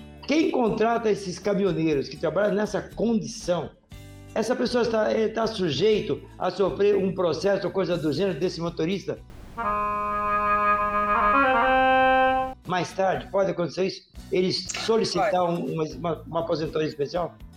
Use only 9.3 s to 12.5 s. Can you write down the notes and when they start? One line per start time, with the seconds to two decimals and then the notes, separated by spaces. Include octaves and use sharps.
9.57 A#3
9.63 G#3
10.78 G#3
10.91 G#3
11.05 G#3
11.15 A#3
11.20 G#3
11.33 C#4
11.43 C4
11.54 A#3
11.62 C4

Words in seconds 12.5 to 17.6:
mais tarde? Pode acontecer isso? Eles solicitar um, uma, uma aposentadoria especial?